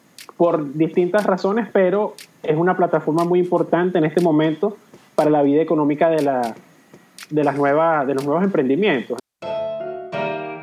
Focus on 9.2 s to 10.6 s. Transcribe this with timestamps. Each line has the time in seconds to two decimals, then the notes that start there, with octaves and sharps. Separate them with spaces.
9.42 D2 A4 C5 D#5 E5
9.80 F#4 F5
10.12 D#3 G3 A#3 G4 A#4 D5 E5 F5